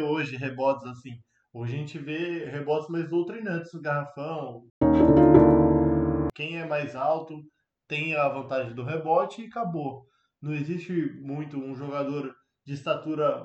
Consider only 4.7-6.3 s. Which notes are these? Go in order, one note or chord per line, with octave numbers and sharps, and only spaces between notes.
D#2 C#4 D#4
D4 E4
D3
D#4 F4
D#2 D4 E4